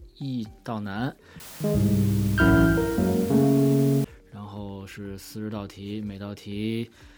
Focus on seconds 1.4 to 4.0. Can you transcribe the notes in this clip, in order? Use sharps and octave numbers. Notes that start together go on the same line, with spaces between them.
D#3 G#3
C2 G#2
A1 F#2 E4 F6 G6
A#4
F#2 F#3 G#3 A#3
C#3 A3 A#3